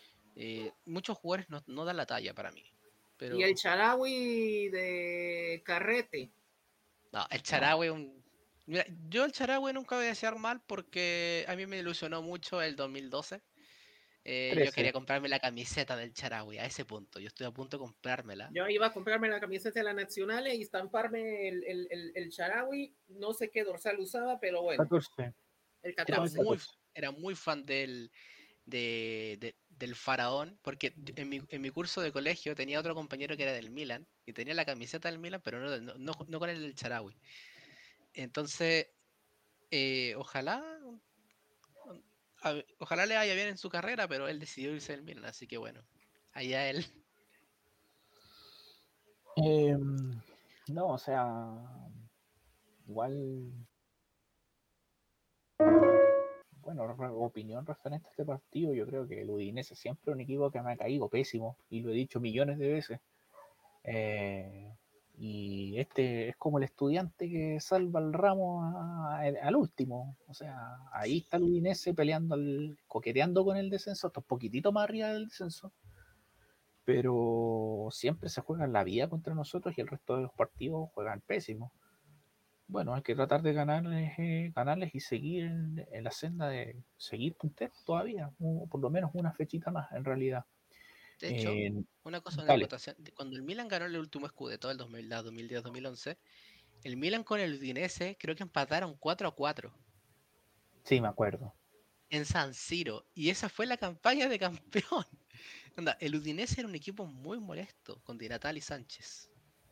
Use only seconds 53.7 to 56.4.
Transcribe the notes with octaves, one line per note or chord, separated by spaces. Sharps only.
D#4
E4
F4
C#5